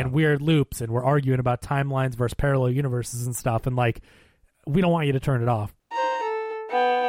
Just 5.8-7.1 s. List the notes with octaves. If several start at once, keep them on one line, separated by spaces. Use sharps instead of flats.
C5 A#5
A4
B3 G5